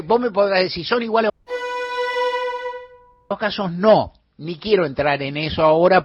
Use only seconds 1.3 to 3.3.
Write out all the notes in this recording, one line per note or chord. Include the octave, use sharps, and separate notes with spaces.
B4